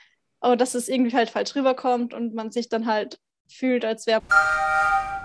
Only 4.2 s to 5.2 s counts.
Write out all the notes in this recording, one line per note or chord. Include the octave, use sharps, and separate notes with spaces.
D#5 G5 F6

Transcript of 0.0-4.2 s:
aber dass es irgendwie halt falsch rüberkommt und man sich dann halt fühlt, als wäre